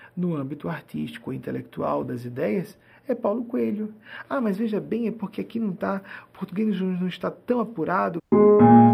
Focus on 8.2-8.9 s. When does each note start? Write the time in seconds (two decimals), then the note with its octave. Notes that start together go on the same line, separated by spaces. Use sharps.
8.32 G#3
8.59 A#2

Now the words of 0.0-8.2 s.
no âmbito artístico intelectual das ideias é Paulo Coelho. Ah, mas veja bem, é porque aqui não está, o português não está tão apurado